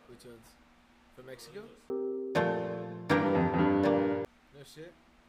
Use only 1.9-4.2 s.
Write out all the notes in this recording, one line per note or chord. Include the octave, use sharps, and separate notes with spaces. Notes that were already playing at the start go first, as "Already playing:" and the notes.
Already playing: C4 G4 A#4
A#2 F3 A3
G2 E3 A#3 E4 G4 A#4
G2
F2
F2
G2
A#2 G3 A#3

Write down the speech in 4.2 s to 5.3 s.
No shit.